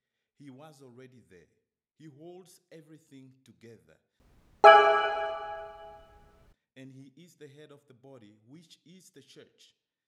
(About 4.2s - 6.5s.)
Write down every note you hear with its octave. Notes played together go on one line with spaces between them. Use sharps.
G#4 E5 G#5 D6 F#6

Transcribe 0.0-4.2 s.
he was already there. He holds everything together,